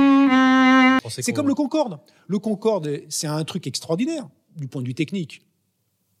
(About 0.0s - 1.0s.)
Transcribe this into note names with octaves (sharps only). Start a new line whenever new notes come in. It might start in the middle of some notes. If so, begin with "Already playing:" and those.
Already playing: C#4
C4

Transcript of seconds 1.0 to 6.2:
c'est comme le Concorde. Le Concorde, c'est un truc extraordinaire du point de vue technique.